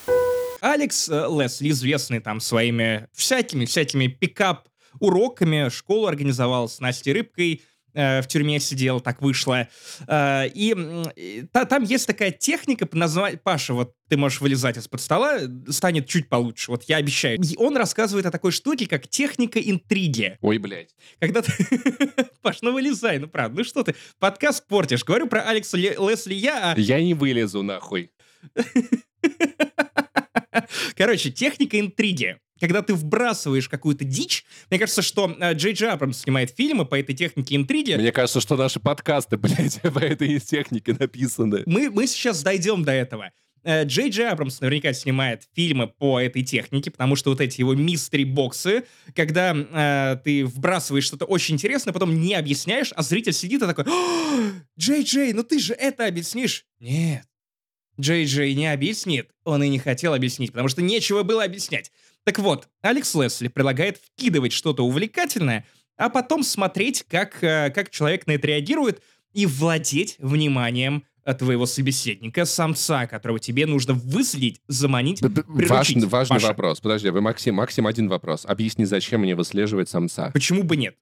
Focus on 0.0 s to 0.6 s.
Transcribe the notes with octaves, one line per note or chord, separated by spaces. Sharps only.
B4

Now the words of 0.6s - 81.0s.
Алекс э, Лесли, известный там своими всякими-всякими пикап-уроками, школу организовал с Настей Рыбкой, Э, в тюрьме сидел, так вышло. Э, и та, там есть такая техника под названием... Паша, вот ты можешь вылезать из-под стола, станет чуть получше, вот я обещаю. И он рассказывает о такой штуке, как техника интриги. Ой, блядь. Когда ты... Паш, ну вылезай, ну правда, ну что ты, подкаст портишь. Говорю про Алекса Лесли я, а... Я не вылезу, нахуй. Короче, техника интриги когда ты вбрасываешь какую-то дичь, мне кажется, что э, Джей Джей Абрамс снимает фильмы по этой технике интриги. Мне кажется, что наши подкасты, блядь, по этой технике написаны. Мы, мы сейчас дойдем до этого. Э, Джей Джей Абрамс наверняка снимает фильмы по этой технике, потому что вот эти его мистери-боксы, когда э, ты вбрасываешь что-то очень интересное, потом не объясняешь, а зритель сидит и такой, Джей Джей, ну ты же это объяснишь. Нет, Джей Джей не объяснит. Он и не хотел объяснить, потому что нечего было объяснять. Так вот, Алекс Лесли предлагает вкидывать что-то увлекательное, а потом смотреть, как, э, как человек на это реагирует, и владеть вниманием твоего собеседника, самца, которого тебе нужно выследить, заманить, приручить. Важный, важный вопрос. Подожди, вы, Максим, Максим, один вопрос. Объясни, зачем мне выслеживать самца? Почему бы нет?